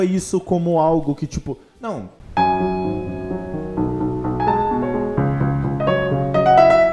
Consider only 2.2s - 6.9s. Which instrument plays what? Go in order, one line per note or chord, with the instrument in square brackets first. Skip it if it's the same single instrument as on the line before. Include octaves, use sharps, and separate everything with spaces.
[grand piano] F#2 [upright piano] G#5
[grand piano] F#3
G#1
F#2
F#3
D#3
B1
B1
B1
[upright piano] G#5
[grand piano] G#3 [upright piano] A5
[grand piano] B2
[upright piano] C#5
[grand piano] G#3
C#2
C#2
C#2
[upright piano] D#5
[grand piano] F#3 [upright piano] C#5
[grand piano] C#3
[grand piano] F#3 [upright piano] D#5
[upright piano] F#5
[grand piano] E4 [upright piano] E5
[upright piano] E5